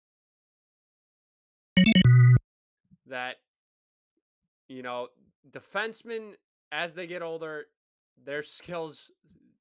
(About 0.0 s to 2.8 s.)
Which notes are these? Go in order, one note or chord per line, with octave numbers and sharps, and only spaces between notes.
F#3
A3
F#3
B2